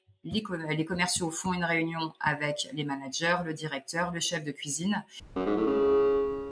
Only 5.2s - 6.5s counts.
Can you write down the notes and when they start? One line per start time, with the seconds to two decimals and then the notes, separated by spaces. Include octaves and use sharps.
5.36 F#2
5.46 G#2
5.56 A2
5.67 C#3